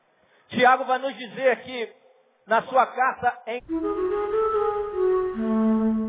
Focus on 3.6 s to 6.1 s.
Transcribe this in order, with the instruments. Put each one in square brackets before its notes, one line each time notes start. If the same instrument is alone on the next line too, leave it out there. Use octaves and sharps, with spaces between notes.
[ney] E4
G#4
F#4
G#4
A4
A4
G#4
F#4
A3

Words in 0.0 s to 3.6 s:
Tiago vai nos dizer que na sua carta,